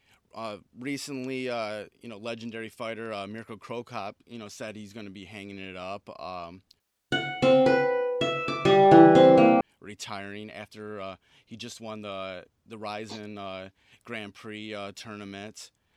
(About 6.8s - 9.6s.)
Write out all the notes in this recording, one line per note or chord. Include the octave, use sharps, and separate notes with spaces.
F#5
C4
B4
E5
D6
G3
E3
C4
A#3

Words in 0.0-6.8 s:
uh, recently, uh, you know, legendary fighter uh, Mirko Cro Cop, you know, said he's going to be hanging it up, um,